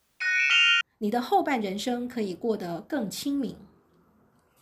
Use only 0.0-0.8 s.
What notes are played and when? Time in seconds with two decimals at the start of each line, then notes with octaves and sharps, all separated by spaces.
0.20 F#6 A#6 C#7 D#7
0.35 D7 E7
0.50 F6 B6 D#7 F7 G7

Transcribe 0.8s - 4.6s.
你的后半人生可以过得更清明。”